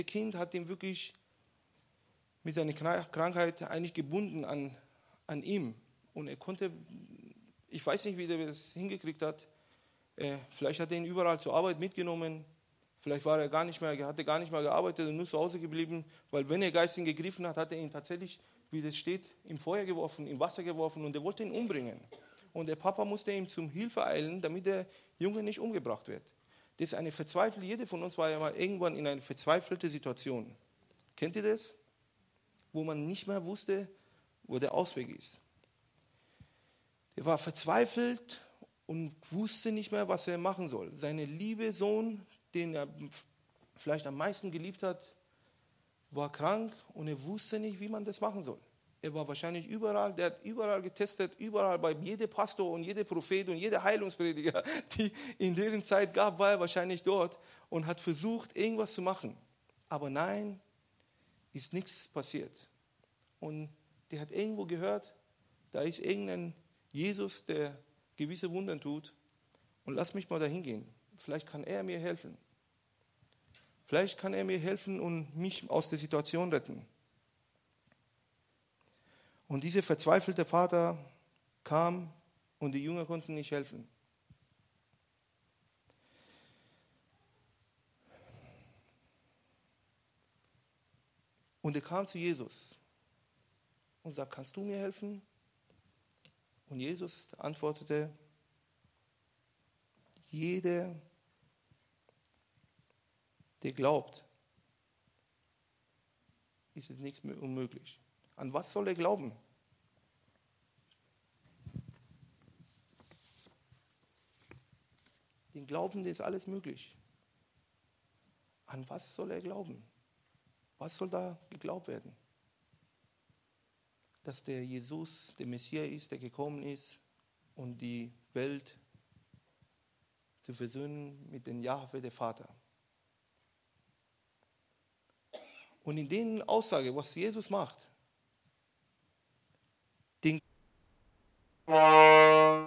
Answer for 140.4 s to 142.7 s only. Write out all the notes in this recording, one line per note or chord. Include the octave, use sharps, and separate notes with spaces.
D#3